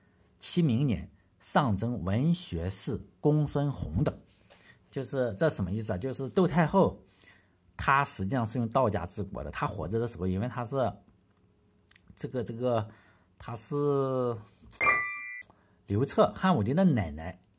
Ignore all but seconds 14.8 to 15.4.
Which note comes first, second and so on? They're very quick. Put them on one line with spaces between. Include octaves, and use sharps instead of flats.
C7 D7 D6 B6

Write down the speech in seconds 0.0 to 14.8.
其明年，上征文学士公孙弘等”，就是这什么意思啊？就是窦太后。他实际上是用道家治国的。他活着的时候，因为他是这个这个，他是